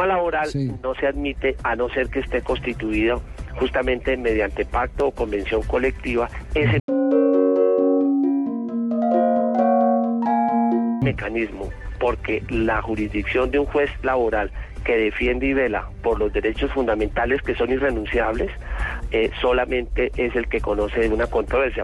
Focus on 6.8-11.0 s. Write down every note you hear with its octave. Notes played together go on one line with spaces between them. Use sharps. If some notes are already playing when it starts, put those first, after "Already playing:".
C#4 C5
C#4 A#4 C#5
F#4 A#4 C#5
F#4 A#4 C#5
C#4
C#4
F4
A#3
A#3
A#3 D#5
F5
F4 C5 D#5
A#3
F#5
A#3 C#5 F5
A#3
A#3
A#5
A#3 F5 G#5
A#3
F4